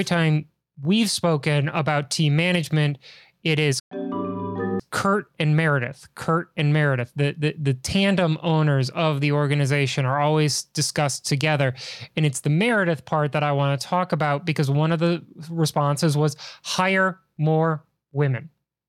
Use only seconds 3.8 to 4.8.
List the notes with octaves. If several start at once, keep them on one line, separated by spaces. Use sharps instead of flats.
F#3 B3 C#4 G4 D5
G#2 E4 G#4 B5 D6
C4
G4
G3 F#4 G4 A#4 D#6 A6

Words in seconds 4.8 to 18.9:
Kurt and Meredith. Kurt and Meredith, the, the, the tandem owners of the organization, are always discussed together. And it's the Meredith part that I want to talk about because one of the responses was hire more women.